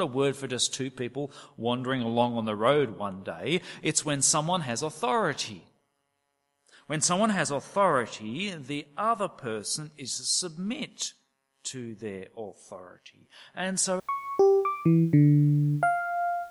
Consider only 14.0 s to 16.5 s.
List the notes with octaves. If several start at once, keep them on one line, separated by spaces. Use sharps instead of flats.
C#6
G4
D6
E3
D3
F5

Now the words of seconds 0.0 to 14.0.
a word for just two people wandering along on the road one day. It's when someone has authority. When someone has authority, the other person is to submit to their authority. And so